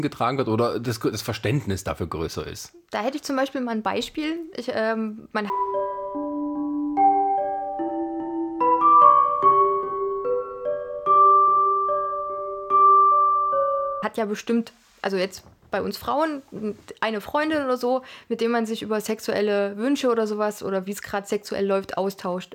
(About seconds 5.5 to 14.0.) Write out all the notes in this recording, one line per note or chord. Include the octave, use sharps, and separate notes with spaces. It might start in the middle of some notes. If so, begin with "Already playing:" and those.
Already playing: G4 B5
D5
D4
D4
G4 G5
D5
E4
E4
B4 B5
D6
D5 C#6
G4 C#6
G4
B4
D5
G4 D6
G4
D5
G4
G4 D6
D5
C#5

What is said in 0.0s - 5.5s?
getragen wird oder das, das Verständnis dafür größer ist. Da hätte ich zum Beispiel mal ein Beispiel. Ich, ähm, man